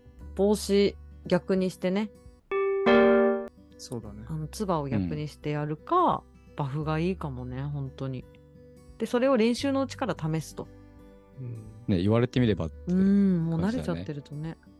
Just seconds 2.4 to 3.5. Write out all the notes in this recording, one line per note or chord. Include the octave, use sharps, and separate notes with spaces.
G4
A#3 G4 A#4 D5 G5